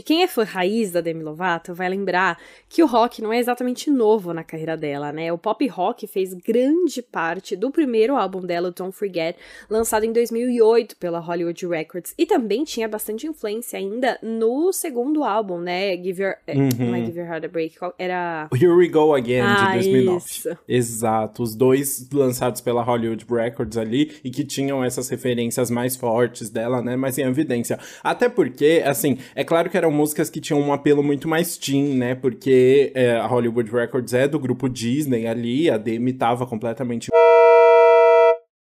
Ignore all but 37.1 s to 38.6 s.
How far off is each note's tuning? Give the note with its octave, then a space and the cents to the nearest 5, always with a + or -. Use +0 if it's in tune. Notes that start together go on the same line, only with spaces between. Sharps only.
A#4 +20 E5 +5